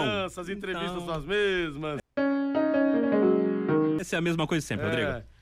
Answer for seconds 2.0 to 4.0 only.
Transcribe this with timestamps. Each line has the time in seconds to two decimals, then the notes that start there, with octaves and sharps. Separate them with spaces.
2.17 C#4
2.55 D#4
2.74 C#4
2.94 A#3
3.03 C#4
3.12 G#3
3.22 F#3
3.68 D#3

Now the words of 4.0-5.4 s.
Essa é a mesma coisa sempre, É. Rodrigo.